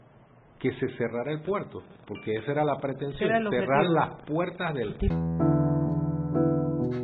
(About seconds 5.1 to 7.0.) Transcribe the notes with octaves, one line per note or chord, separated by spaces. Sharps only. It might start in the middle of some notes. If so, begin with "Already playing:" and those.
Already playing: E2
D3 B3 E4
E2
D3 B3 E4
B2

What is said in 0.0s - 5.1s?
que se cerrara el puerto, porque esa era la pretensión, cerrar las puertas del